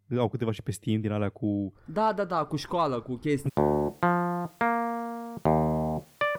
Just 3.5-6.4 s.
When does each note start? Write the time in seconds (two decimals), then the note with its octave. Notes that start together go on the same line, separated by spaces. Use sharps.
3.57 D2
4.03 F3
4.61 A#3
5.45 D#2
6.21 D5